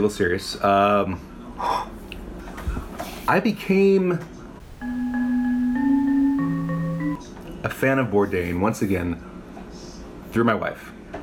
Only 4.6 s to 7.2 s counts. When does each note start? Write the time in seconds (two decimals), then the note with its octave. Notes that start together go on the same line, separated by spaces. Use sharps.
4.81 B3
5.14 B3
5.45 B3
5.75 C#4
6.07 C#4
6.39 E3
6.69 E3
7.00 D4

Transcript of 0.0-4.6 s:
a little serious. Um, I became